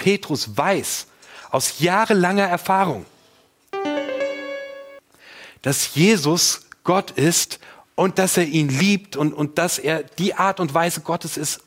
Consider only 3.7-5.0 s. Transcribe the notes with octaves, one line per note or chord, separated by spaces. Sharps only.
G4
D4
C#5
C5
C#5